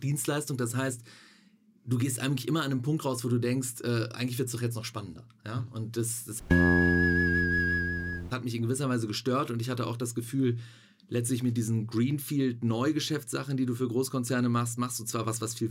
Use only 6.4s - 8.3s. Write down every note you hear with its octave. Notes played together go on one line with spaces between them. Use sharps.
F2 G#6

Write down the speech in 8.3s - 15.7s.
hat mich in gewisser Weise gestört und ich hatte auch das Gefühl, letztlich mit diesen Greenfield-Neugeschäftssachen, die du für Großkonzerne machst, machst du zwar was, was viel